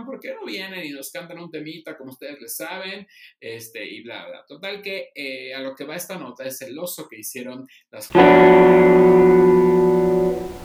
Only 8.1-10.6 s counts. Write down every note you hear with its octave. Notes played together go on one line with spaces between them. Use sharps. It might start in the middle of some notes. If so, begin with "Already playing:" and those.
F3 F#3 B3 D4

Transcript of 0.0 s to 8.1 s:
¿por qué no vienen y nos cantan un temita como ustedes les saben? Este, y bla, bla. Total que eh, a lo que va esta nota es el oso que hicieron las